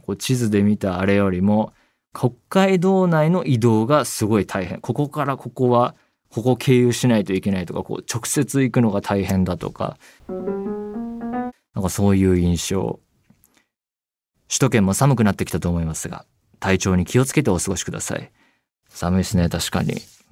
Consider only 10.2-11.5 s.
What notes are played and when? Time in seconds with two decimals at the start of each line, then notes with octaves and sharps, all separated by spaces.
10.29 F#3
10.40 F#3
10.47 G3
10.65 G#3
10.94 A#3
11.21 A#3
11.33 B3